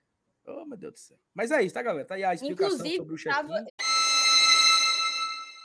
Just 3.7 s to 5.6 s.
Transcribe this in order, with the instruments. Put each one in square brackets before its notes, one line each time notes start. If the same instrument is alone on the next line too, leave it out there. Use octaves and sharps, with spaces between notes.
[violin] E6 C7